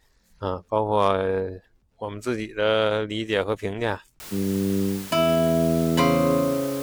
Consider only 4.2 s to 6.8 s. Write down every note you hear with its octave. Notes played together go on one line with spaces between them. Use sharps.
G2
E2 E4
C#3 C5 B5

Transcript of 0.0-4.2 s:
啊，包括我们自己的理解和评价